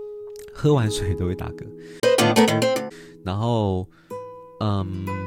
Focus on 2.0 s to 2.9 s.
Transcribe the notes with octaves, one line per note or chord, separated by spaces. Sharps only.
B4 C5 D#5
A2 D3 D#3 B3 D4 F4
A3 B3 A#4
A2 D#3
C4
D2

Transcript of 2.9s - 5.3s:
然后，嗯，